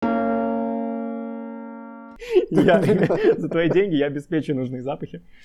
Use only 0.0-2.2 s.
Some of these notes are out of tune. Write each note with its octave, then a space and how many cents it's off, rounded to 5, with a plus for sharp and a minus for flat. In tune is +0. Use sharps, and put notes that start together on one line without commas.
A#3 -30 C#4 +0